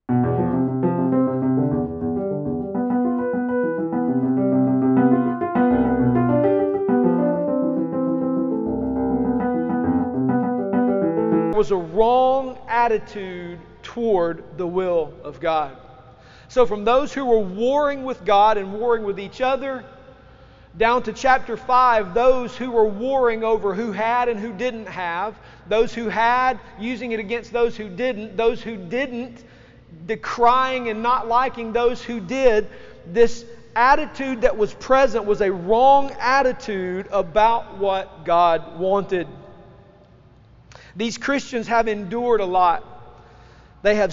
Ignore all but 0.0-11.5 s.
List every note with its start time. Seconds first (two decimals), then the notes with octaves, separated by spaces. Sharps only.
0.09 B2
0.24 E2
0.38 F3
0.53 C3
0.68 C3
0.83 F3
0.98 C3
1.12 C4
1.27 C3
1.42 C3
1.57 D3
1.71 E2
1.86 E2
2.01 E2
2.16 G3
2.31 D3
2.45 E2
2.60 G3
2.75 B3
2.90 B3
3.04 F4
3.18 B4
3.33 B3
3.48 B4
3.63 E3
3.78 E3
3.92 B3
4.08 C3
4.23 C3
4.37 G3
4.52 C3
4.67 C3
4.82 C3
4.97 B3
5.11 F4
5.26 F4
5.41 F4
5.55 B3
5.70 C2
5.85 B3
6.00 B2
6.15 F4
6.29 D4
6.44 G4
6.59 G4
6.74 G4
6.88 B3
7.04 F3
7.18 D4
7.33 D4
7.48 C4
7.62 E3
7.77 E3
7.92 C4
8.07 E3
8.21 C4
8.36 E3
8.51 A3
8.66 C2
8.81 C2
8.96 C2
9.10 B3
9.25 B3
9.40 B3
9.54 E3
9.69 B3
9.84 F2
9.99 B3
10.14 C3
10.29 B3
10.43 B3
10.58 G3
10.73 B3
10.87 G3
11.02 E3
11.17 A3
11.32 E3